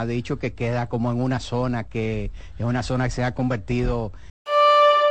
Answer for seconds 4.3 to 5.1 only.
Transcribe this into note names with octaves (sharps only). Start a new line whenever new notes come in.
D5